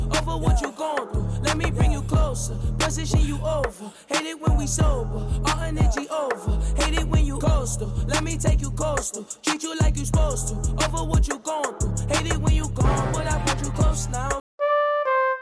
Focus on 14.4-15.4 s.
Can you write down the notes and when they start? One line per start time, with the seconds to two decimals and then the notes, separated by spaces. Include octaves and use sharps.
14.60 D5
15.05 C5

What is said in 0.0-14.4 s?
Over what you're going through. Let me bring you closer. Position you over. Hate it when we sober. All energy over. Hate it when you coastal. Let me take you coastal. Treat you like you supposed to. Over what you going through. Hate it when you gone, but I want you close now.